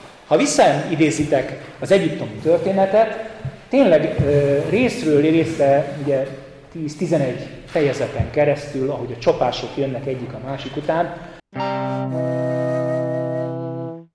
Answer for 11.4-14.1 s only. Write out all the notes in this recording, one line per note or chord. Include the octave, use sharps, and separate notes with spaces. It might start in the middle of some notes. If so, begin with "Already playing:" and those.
C3 G3 A#5
E3 D#5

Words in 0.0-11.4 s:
ha visszaidézitek az egyiptomi történetet, tényleg részről részre, ugye 10-11 fejezeten keresztül, ahogy a csapások jönnek egyik a másik után,